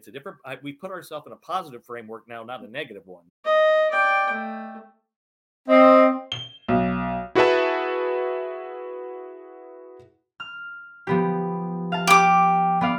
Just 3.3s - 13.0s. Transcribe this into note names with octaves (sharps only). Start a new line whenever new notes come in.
D#5
D5 G5
A3
C4 D#5
G7
B1
E4 F#4 G#4 B4 E5 A5
F6
F3 B3 G4
F5 A5
G4 D6
B3 D5 F5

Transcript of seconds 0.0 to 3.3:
It's a different. I, we put ourselves in a positive framework now, not a negative one.